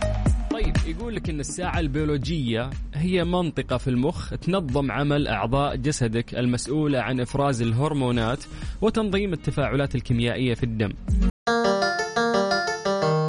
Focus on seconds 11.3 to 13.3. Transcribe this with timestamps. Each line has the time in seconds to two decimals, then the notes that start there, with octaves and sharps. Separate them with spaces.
11.47 A#3
11.64 G3
11.82 F4
11.99 A4
12.16 A#3
12.34 G3
12.51 F4
12.67 A4
12.85 G3
13.02 D#3